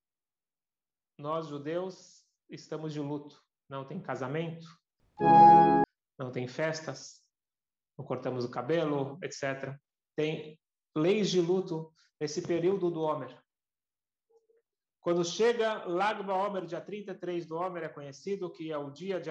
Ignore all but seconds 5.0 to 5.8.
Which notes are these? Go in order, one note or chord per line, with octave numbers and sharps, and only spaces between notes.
C#2 E3 G#4 G#5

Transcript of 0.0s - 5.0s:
nós judeus estamos de luto. Não tem casamento,